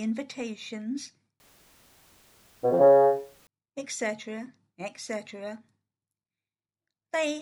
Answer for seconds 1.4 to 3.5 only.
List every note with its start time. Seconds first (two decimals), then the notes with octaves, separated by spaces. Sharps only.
2.64 B2
2.71 F2
2.78 C#3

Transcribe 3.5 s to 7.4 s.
etc., etc. They